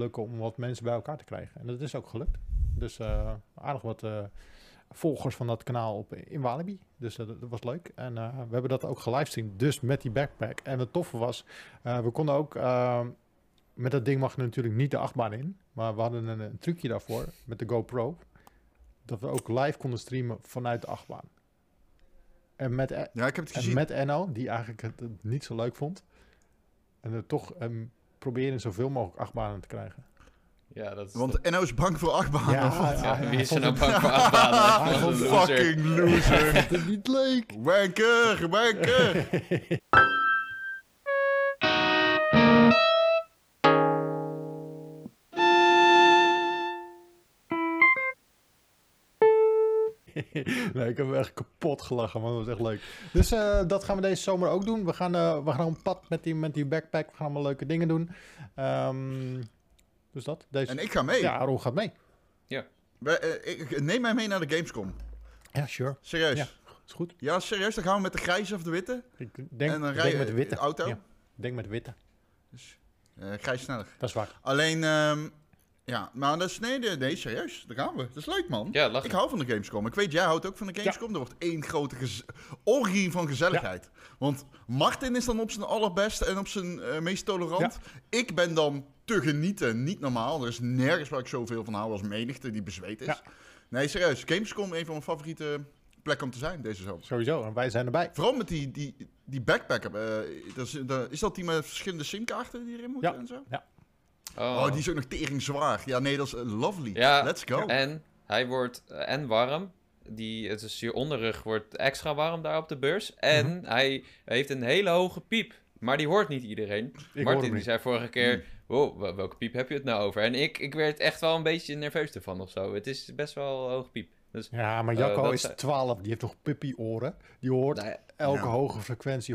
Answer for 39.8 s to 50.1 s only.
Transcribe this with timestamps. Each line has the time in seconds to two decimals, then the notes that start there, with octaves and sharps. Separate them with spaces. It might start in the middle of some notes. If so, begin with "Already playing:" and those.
39.93 E6 G6
41.07 C#5
41.63 D#4 F#4 D#5
42.33 D2 A#3
42.71 E5
43.64 D#3 C#4 G#4
45.36 F4 A5
47.52 E4
47.82 C6
47.96 C5
49.22 A4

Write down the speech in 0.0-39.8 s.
lukken om wat mensen bij elkaar te krijgen. En dat is ook gelukt. Dus eh, aardig wat volgers van dat kanaal op in Walibi. Dus dat, dat was leuk. En eh, we hebben dat ook gelivestreamd, dus met die backpack. En het toffe was, eh, we konden ook... eh, met dat ding mag je natuurlijk niet de achtbaan in. Maar we hadden een, een trucje daarvoor met de GoPro. Dat we ook live konden streamen vanuit de achtbaan. En met, Ja, ik heb het en gezien. met Enno, die eigenlijk het het niet zo leuk vond. En er toch um, proberen zoveel mogelijk achtbanen te krijgen. Ja, dat is... Want Enno is bang voor achtbanen. Ja, Ja, wie is er nou bang voor achtbanen? Wat een. Fucking loser. het niet leuk. wanker, wanker.